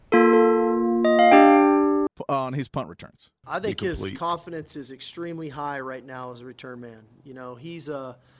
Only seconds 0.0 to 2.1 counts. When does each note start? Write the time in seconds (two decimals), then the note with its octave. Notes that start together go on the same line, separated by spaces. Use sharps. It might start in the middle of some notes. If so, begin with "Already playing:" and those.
0.12 A#3 F4 A4
0.33 A4
1.05 D#5
1.19 F5
1.31 D4 G4 G5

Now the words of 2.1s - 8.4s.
on his punt returns. I think his confidence is extremely high right now as a return man. You know, he's a